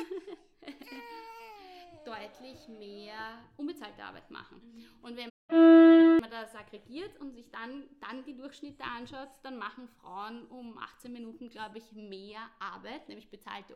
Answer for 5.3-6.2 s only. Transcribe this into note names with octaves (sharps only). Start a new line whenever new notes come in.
E4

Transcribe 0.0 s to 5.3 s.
hey, deutlich mehr unbezahlte Arbeit machen. Und wenn